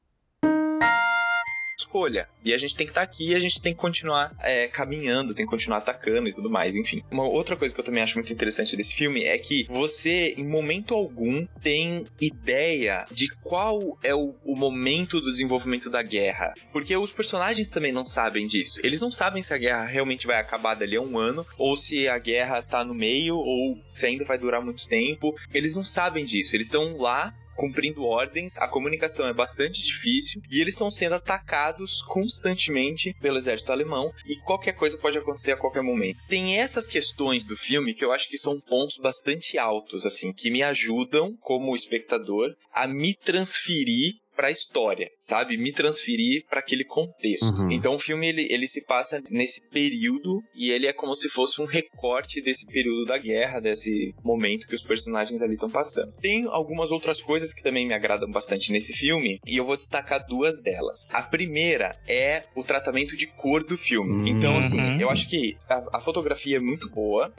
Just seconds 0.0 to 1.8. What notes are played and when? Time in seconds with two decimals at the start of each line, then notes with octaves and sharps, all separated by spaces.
0.43 D#4
0.81 F5 A#5 A#6
1.45 C7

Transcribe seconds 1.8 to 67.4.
escolha, e a gente tem que estar aqui e a gente tem que continuar é, caminhando, tem que continuar atacando e tudo mais, enfim. Uma outra coisa que eu também acho muito interessante desse filme é que você, em momento algum, tem ideia de qual é o, o momento do desenvolvimento da guerra. Porque os personagens também não sabem disso. Eles não sabem se a guerra realmente vai acabar dali a um ano, ou se a guerra tá no meio, ou se ainda vai durar muito tempo. Eles não sabem disso. Eles estão lá cumprindo ordens, a comunicação é bastante difícil e eles estão sendo atacados constantemente pelo exército alemão e qualquer coisa pode acontecer a qualquer momento. Tem essas questões do filme que eu acho que são pontos bastante altos, assim, que me ajudam como espectador a me transferir pra história, sabe? Me transferir pra aquele contexto. Uhum. Então o filme ele, ele se passa nesse período e ele é como se fosse um recorte desse período da guerra, desse momento que os personagens ali estão passando. Tem algumas outras coisas que também me agradam bastante nesse filme e eu vou destacar duas delas. A primeira é o tratamento de cor do filme. Uhum. Então assim, eu acho que a, a fotografia é muito boa.